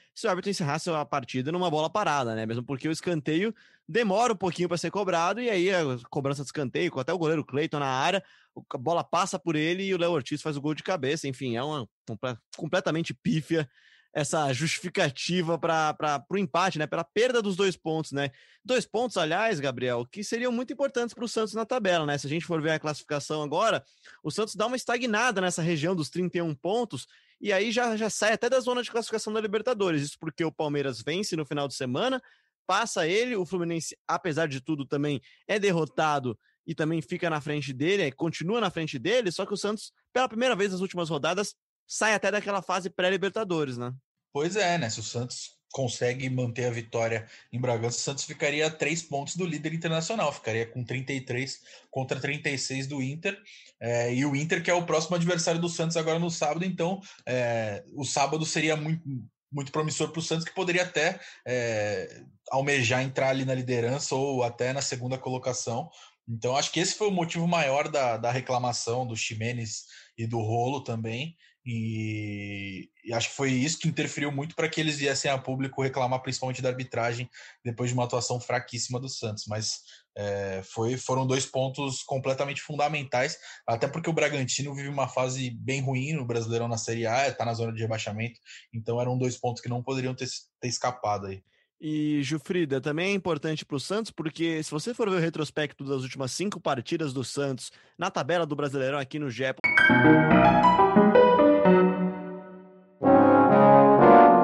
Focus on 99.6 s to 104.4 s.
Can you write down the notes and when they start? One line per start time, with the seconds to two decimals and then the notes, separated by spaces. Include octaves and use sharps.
99.64 C#7
99.77 G6
99.90 B2
100.04 D#3
100.31 B1
100.45 G#5
100.63 B5
100.78 G4
100.96 G#3
101.15 B4
101.39 D4
101.65 F#3
103.02 G#2 C#3 F#3 C4 C#4
103.49 C#3 G#3
103.98 F#3 A#3 B3 D4 F4 F#4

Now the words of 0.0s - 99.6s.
se o árbitro encerrasse a partida numa bola parada, né? Mesmo porque o escanteio demora um pouquinho para ser cobrado e aí a cobrança de escanteio, até o goleiro Cleiton na área, a bola passa por ele e o Léo Ortiz faz o gol de cabeça. Enfim, é uma completamente pífia essa justificativa para o empate, né? Pela perda dos dois pontos, né? Dois pontos, aliás, Gabriel, que seriam muito importantes para o Santos na tabela, né? Se a gente for ver a classificação agora, o Santos dá uma estagnada nessa região dos 31 pontos e aí já, já sai até da zona de classificação da Libertadores. Isso porque o Palmeiras vence no final de semana, passa ele, o Fluminense, apesar de tudo, também é derrotado e também fica na frente dele, continua na frente dele, só que o Santos, pela primeira vez nas últimas rodadas, sai até daquela fase pré-Libertadores, né? Pois é, né? Se o Santos consegue manter a vitória em Bragança, o Santos ficaria a três pontos do líder internacional, ficaria com 33 contra 36 do Inter, é, e o Inter que é o próximo adversário do Santos agora no sábado, então é, o sábado seria muito, muito promissor para o Santos, que poderia até é, almejar entrar ali na liderança ou até na segunda colocação. Então acho que esse foi o motivo maior da, da reclamação do Ximenes e do Rolo também. E, e, acho que foi isso que interferiu muito para que eles viessem a público reclamar, principalmente da arbitragem, depois de uma atuação fraquíssima do Santos. Mas é, foi, foram dois pontos completamente fundamentais, até porque o Bragantino vive uma fase bem ruim no Brasileirão na Série A, está na zona de rebaixamento, então eram dois pontos que não poderiam ter, ter escapado aí. E, Jufrida, também é importante para o Santos, porque se você for ver o retrospecto das últimas cinco partidas do Santos na tabela do Brasileirão aqui no GE.